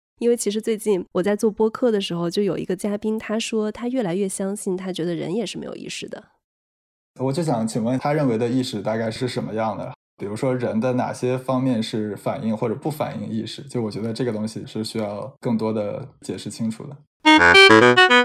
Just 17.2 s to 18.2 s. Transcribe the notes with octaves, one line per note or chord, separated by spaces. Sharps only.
D#4
F2
G4
A2
B2
F#4
B3